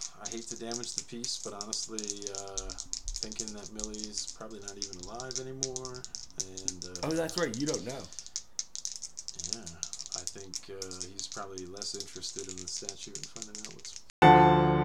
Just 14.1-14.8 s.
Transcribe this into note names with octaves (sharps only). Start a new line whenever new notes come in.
D2 D3 F3 F#5 A5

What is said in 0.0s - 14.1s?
I hate to damage the piece, but honestly, uh, thinking that Millie's probably not even alive anymore, and uh, Oh, that's right. You don't know. yeah, I think uh, he's probably less interested in the statue and finding out what